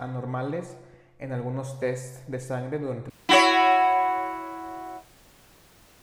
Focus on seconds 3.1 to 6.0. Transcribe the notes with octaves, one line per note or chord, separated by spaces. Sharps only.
E4 F#4 C#5